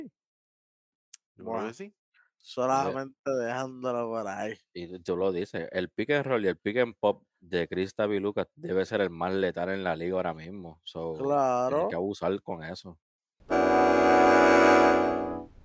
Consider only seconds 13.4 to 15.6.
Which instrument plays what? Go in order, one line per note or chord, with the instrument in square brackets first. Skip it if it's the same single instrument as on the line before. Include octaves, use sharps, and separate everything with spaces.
[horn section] F#2 B3 D4 E4 F#4 G#4